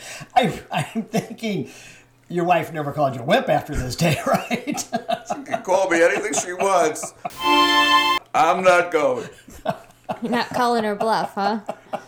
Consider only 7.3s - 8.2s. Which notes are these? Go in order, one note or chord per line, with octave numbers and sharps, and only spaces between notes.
D4 F4 A4 A5 C6